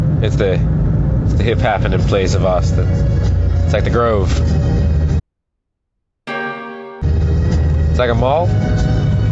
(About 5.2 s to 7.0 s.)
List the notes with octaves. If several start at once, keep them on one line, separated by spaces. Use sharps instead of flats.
A#3 G4 C#5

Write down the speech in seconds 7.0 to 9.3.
It's like a mall.